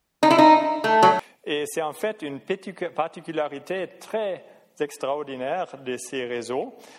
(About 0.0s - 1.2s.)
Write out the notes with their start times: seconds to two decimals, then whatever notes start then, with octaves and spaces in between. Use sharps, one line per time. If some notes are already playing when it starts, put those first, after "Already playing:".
0.23 D#4
0.31 E4
0.38 D#4
0.84 A3
1.03 F#3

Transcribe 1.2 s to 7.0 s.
et c'est en fait une particularité très extraordinaire de ces réseaux,